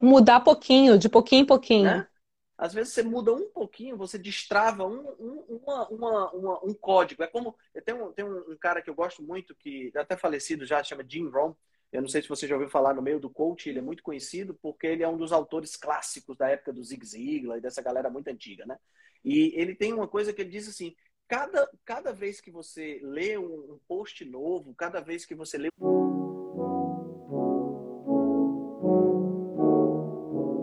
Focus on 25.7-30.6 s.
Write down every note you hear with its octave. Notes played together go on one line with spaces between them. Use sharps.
D#3 F#3 C#4 F#4
F#2 E3 B3
C#2 C#3 G#3 B3 F#4
E2 C#3 E3 A3 C#4
G#2 D#3 F#3
D#2 D#3 A3 D#4 F#4
D#2 C#3 E3